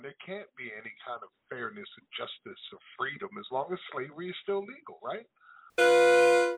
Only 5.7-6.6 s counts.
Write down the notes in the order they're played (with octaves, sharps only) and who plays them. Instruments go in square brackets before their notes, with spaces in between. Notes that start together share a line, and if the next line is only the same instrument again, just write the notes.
[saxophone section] F4 B4